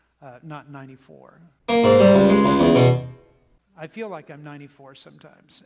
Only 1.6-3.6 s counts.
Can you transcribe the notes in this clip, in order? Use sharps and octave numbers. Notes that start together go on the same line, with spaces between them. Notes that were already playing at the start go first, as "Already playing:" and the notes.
A#3
G#2
G3
C#2
G#3
C#2
E2
B2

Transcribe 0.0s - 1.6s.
uh, not 94.